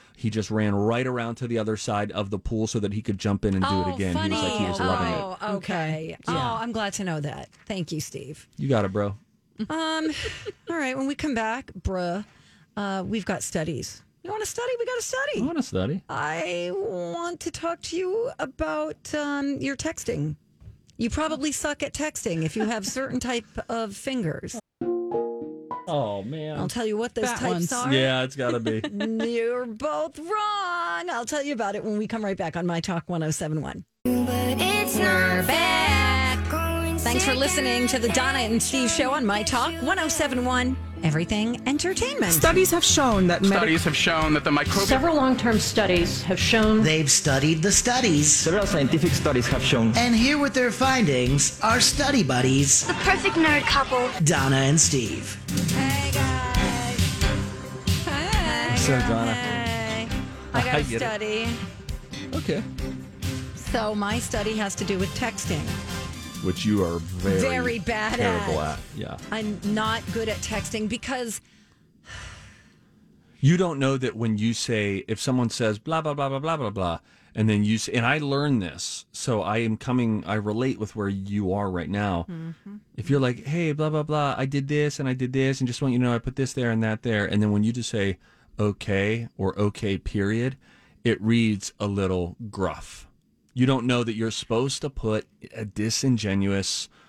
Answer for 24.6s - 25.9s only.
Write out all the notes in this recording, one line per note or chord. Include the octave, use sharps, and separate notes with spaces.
F4
A#4 D#5 G#5
D#4
B5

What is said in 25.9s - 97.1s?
Oh man. I'll tell you what those Fat types ones. are. Yeah, it's got to be. You're both wrong. I'll tell you about it when we come right back on My Talk 1071. We're back. Thanks for listening to the Donna and Steve show on My Talk 1071, Everything Entertainment. Studies have shown that medical Studies have shown that the microbial Several long term studies have shown They've studied the studies. Several scientific studies have shown And here with their findings are study buddies, the perfect nerd couple. Donna and Steve. Hey, guys. Hey, So, Donna. hey. I got I a get it. study. Okay. So, my study has to do with texting. Which you are very, Very bad terrible at. at. Yeah. I'm not good at texting because You don't know that when you say if someone says blah blah blah blah blah blah blah, and then you say, and I learned this, so I am coming. I relate with where you are right now. Mm-hmm. If you're like, hey, blah blah blah, I did this and I did this, and just want you to know I put this there and that there, and then when you just say okay or okay period, it reads a little gruff. You don't know that you're supposed to put a disingenuous